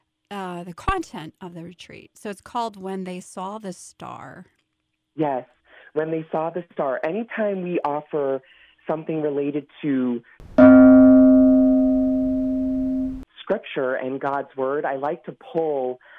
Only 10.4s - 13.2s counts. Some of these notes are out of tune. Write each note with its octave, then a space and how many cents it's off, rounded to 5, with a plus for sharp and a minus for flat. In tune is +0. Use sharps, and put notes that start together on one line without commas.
C4 +0 D#5 +0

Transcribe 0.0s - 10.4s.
uh, the content of the retreat. So, it's called "When They Saw the Star." Yes, when they saw the star. Anytime we offer something related to